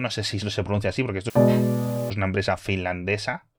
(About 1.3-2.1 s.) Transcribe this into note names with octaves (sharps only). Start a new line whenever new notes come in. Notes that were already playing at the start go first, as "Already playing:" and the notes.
B2 G#3 D5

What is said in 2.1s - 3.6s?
es una empresa finlandesa,